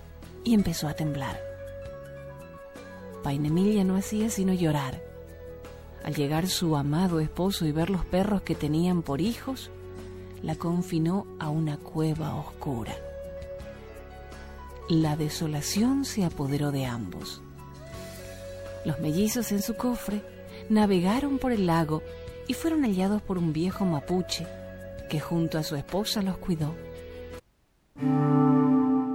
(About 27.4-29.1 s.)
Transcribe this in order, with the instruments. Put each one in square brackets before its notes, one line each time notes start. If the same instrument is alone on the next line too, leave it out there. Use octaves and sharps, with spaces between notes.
[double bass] D3 [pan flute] C4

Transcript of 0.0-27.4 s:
y empezó a temblar. Painemilla no hacía sino llorar. Al llegar su amado esposo y ver los perros que tenían por hijos, la confinó a una cueva oscura. La desolación se apoderó de ambos. Los mellizos en su cofre navegaron por el lago y fueron hallados por un viejo mapuche que junto a su esposa los cuidó.